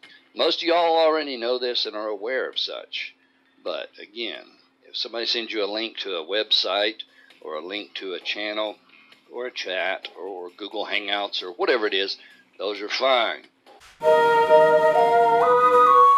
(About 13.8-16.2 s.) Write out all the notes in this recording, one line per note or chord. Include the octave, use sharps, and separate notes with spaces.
A#4 D#5
A#4
A#4 F5 F#5
B4 D#6
D#6
D#6
C#6